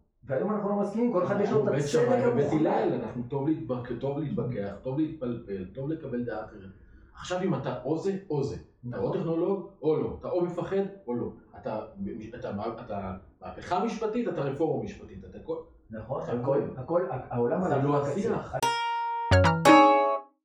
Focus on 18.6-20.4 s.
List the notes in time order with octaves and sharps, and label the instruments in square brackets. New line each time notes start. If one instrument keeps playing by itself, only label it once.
[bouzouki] A#4
[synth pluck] F#2 C#5 F6
E3 A#5 F6
[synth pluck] C4 D4 D#4 [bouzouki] G#4 C#5 E5